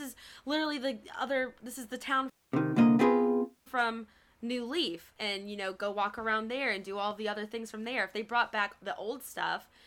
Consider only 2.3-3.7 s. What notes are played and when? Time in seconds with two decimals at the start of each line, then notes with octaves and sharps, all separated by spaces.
2.53 C3 D#3
2.76 C2 D3 A#3 D#5
2.99 B3 C4 F4 G#4 B4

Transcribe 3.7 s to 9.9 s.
from New Leaf, and you know, go walk around there and do all the other things from there. If they brought back the old stuff